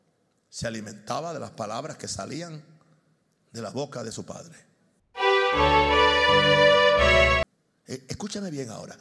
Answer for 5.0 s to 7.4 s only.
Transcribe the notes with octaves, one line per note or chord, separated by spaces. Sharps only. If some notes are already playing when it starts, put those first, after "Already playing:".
G4 B4
D2 D3 A4 C#5
B4 D5
G2 D3
C#2 B2 C#5 E5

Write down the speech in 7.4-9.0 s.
Eh, escúchame bien ahora.